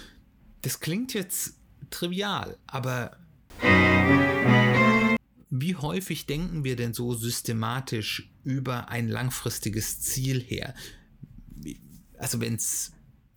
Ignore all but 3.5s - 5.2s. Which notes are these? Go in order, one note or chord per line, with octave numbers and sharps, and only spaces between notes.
F#2 B2 D#4 B4 C5
C#3 G4
B2 G#3 B3
A3 A#3 C5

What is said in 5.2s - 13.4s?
wie häufig denken wir denn so systematisch über ein langfristiges Ziel her? Also wenn es